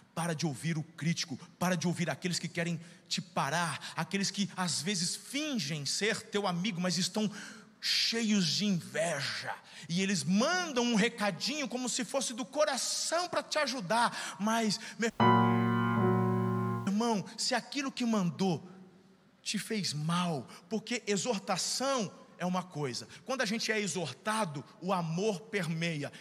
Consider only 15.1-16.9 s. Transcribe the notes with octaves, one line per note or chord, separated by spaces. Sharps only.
A#2 F#3 B5
A#2 F#3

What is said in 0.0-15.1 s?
para de ouvir o crítico, para de ouvir aqueles que querem te parar, aqueles que às vezes fingem ser teu amigo, mas estão cheios de inveja, e eles mandam um recadinho como se fosse do coração para te ajudar, mas, meu